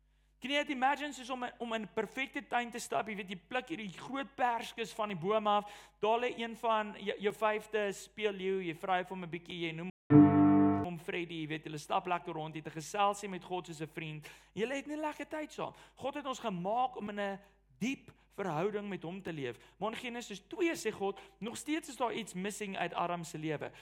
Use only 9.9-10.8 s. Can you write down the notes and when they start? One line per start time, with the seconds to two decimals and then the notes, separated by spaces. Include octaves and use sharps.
10.10 G2 D3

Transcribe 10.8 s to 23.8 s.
hom Freddy, jy weet hulle stap lekker rond, jy 'n geselsie met God soos 'n vriend. Jy het net lekker tyd saam. God het ons gemaak om in 'n diep verhouding met hom te leef. Maar in Genesis 2 sê God, nog steeds is daar iets missing uit Adam se lewe.